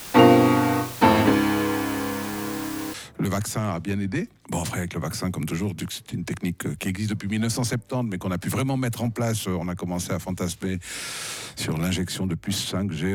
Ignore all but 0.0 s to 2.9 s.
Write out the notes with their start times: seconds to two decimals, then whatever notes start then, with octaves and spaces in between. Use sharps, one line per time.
0.14 G2 B2 C4 F4 A#4 F7
1.01 G#1 F2 A2
1.25 C#2 G#2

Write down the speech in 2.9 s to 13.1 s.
le vaccin a bien aidé. Bon, après, avec le vaccin, comme toujours, c'est une technique euh, qui existe depuis 1970, mais qu'on a pu vraiment mettre en place, euh, on a commencé à fantasmer sur l'injection de puces 5G.